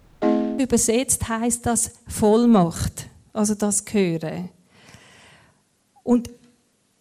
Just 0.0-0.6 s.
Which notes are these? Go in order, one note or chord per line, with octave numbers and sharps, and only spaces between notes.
A3 C4 E4 G#4 D#5